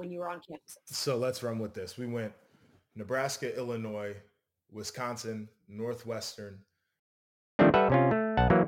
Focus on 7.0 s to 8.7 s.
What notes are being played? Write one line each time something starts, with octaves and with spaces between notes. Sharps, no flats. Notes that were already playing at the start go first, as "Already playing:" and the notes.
D#3 F3 G3 A3 C4 D4
G3 A4 B4 E5 F#5
C3 C#4 F4
A3
B1 F#5 A5
E3 F#3 A#3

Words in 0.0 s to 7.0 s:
when you were on campus? So let's run with this. We went Nebraska, Illinois, Wisconsin, Northwestern,